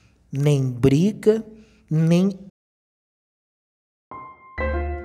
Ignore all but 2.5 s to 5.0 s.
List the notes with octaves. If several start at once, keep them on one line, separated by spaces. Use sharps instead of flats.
C6
D2 C5 B6
F4